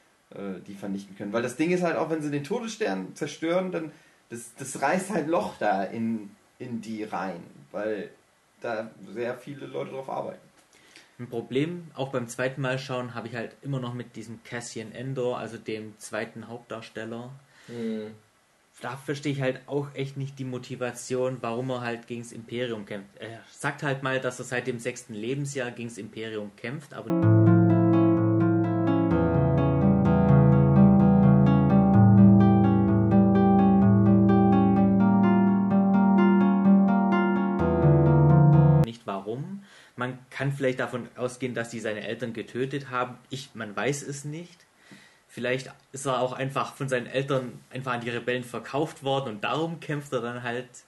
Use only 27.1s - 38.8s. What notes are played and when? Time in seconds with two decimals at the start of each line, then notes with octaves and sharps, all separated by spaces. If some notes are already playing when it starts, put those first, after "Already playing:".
Already playing: F3 C#4 E4
27.22 A2
27.46 F3
27.70 E4
27.93 C#4
28.17 A2
28.40 F3
28.64 E4
28.87 C#4
29.11 E2
29.34 C#3
29.57 C#4
29.81 G3
30.05 E2
30.29 C#3
30.52 C#4
30.76 G3
30.99 E2
31.23 C#3
31.46 C#4
31.70 G3
31.93 A2
32.17 G3
32.40 G4
32.64 C#4
32.88 A2
33.11 G3
33.35 G4
33.59 C#4
33.82 A2
34.06 G3
34.29 G4
34.52 C#4
34.76 G3
35.00 A#3
35.23 F4
35.47 C#4
35.70 G3
35.94 A#3
36.18 F4
36.40 C#4
36.65 G3
36.88 A#3
37.12 F4
37.36 C#4
37.59 E2
37.82 D3
38.06 A#3
38.29 F3
38.53 E2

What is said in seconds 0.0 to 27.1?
äh, die vernichten können. Weil das Ding ist halt auch, wenn sie den Todesstern zerstören, dann das, das reißt halt Loch da in, in die rein, weil da sehr viele Leute drauf arbeiten. Ein Problem, auch beim zweiten Mal schauen, habe ich halt immer noch mit diesem Cassian Endor, also dem zweiten Hauptdarsteller. Hm. Da verstehe ich halt auch echt nicht die Motivation, warum er halt gegen das Imperium kämpft. Er sagt halt mal, dass er seit dem sechsten Lebensjahr gegen das Imperium kämpft, aber